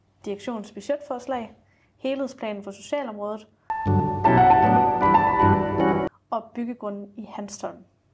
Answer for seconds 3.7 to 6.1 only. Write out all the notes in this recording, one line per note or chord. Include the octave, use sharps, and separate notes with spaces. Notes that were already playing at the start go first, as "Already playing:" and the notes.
Already playing: A5
G2 D3 F#3
B2 F#3 C#4 E4 G4 A5
F#5
A5
A2 F#3 B3 D4
E3 G3 D4 B5
A5
B5
G2 E3 G3 D4 F#4
E3 G3 C#4 F#4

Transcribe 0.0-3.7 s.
direktionens budgetforslag, helhedsplanen for socialområdet